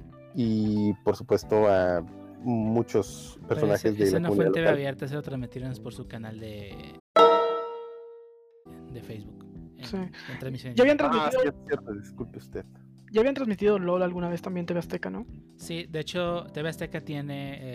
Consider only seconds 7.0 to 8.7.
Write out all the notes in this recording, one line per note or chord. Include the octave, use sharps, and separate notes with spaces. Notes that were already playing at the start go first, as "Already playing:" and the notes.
A#4 E5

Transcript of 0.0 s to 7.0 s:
y por supuesto a muchos personajes ese, de ese la no fue en comunidad TV local. abierta, ese lo transmitieron por su canal de,